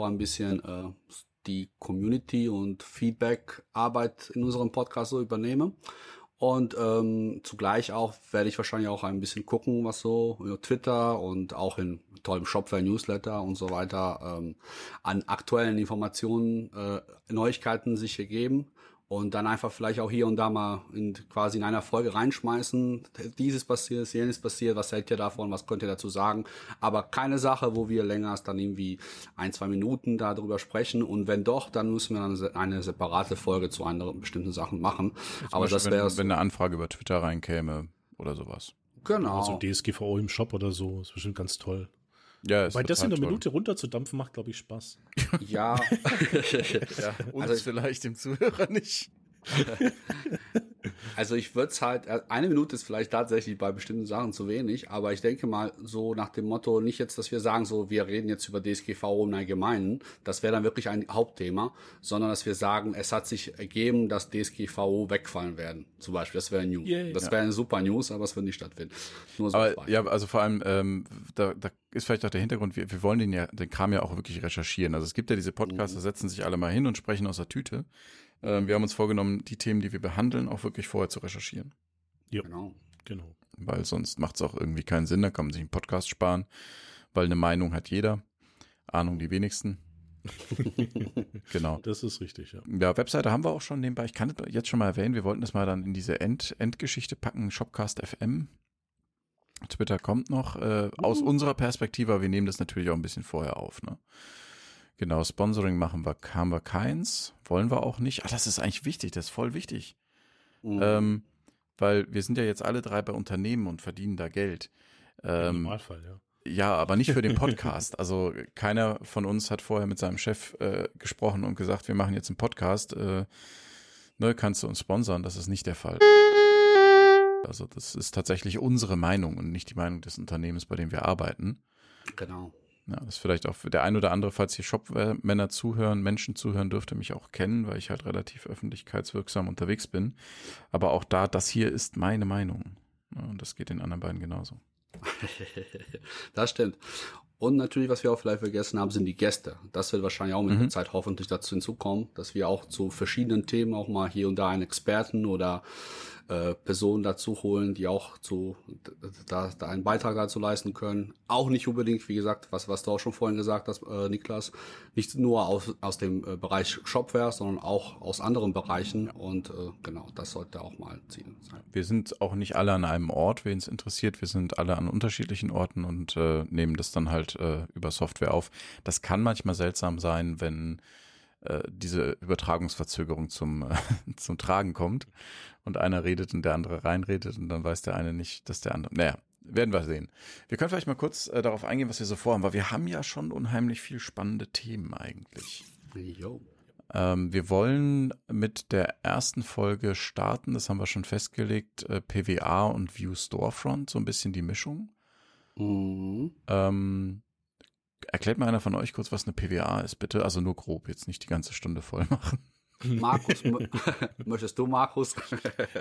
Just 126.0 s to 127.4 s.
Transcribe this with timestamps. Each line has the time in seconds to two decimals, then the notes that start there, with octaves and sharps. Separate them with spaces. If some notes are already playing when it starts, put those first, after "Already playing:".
Already playing: G#4
126.34 G#4
126.75 G4